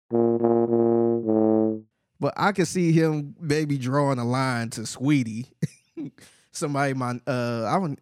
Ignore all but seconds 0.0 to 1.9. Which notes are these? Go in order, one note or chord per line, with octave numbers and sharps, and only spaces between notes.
A#2
A#2
A#2
A2